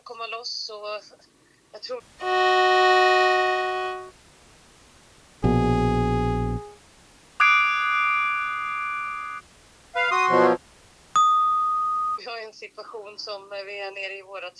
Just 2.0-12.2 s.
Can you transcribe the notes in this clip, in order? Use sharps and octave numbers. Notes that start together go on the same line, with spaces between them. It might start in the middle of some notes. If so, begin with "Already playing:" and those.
F#4 D#5
A#1 B2 G#4
D6 D#6 F#6 G#6 C7 D7
B4 F5
F#4 C6 D#6
B2 F3 F#3
D#6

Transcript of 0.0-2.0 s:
att komma loss och jag tror